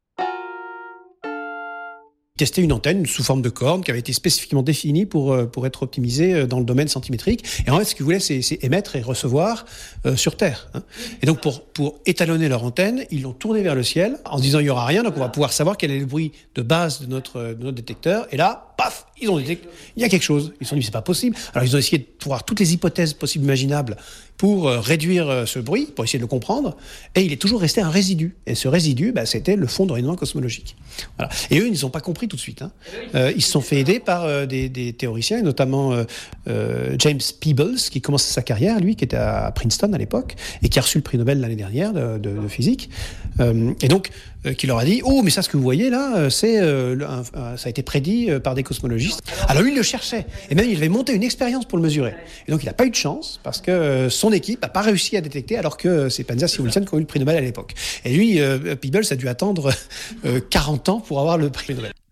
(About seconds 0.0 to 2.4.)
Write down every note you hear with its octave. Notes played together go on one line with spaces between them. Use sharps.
F4 F#4 A#4 F#5 G#5
D4 A4 F5